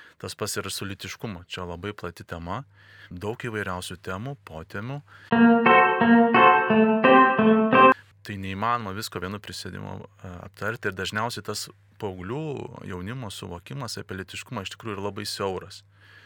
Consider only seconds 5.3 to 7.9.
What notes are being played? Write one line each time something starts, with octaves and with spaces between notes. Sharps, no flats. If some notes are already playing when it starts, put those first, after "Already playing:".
A#3
F#4 A4 C5
A#3
F#4 A4 C5
A3
C4 G4 C5
A3
C4 G4 C5